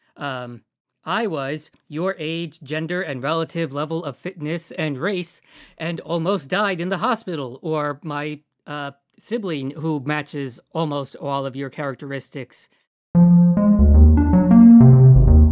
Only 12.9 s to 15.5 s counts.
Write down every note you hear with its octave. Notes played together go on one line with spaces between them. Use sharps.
F3
G#3
D2
D#2
D4
F#3
A#3
C3
C3
G#1
D#2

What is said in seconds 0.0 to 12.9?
um, I was your age, gender, and relative level of fitness and race, and almost died in the hospital, or my uh, sibling who matches almost all of your characteristics